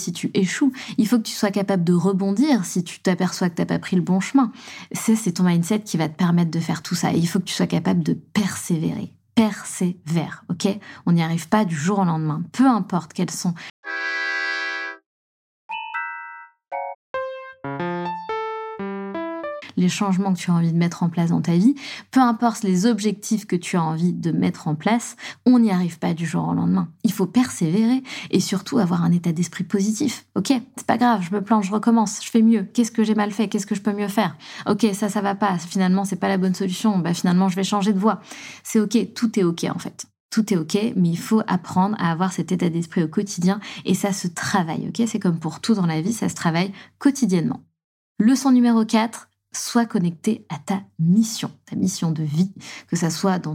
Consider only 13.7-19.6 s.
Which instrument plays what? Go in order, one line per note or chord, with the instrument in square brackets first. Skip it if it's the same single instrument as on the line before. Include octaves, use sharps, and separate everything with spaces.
[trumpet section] E4 G4 B4 C#5 G5
[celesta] A5 A#5 D#7 E7 F#7
A#5 E6 F#6 G6 B6 E7
C#5 F5 F#5 G#5 A#5 C#7
[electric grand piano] C5
C#3
F3
A5
A4
G3
E4
D5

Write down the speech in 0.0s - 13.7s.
si tu échoues. Il faut que tu sois capable de rebondir si tu t'aperçois que tu n'as pas pris le bon chemin. C'est ton mindset qui va te permettre de faire tout ça. Et il faut que tu sois capable de persévérer persévère, ok? On n'y arrive pas du jour au lendemain. Peu importe quels sont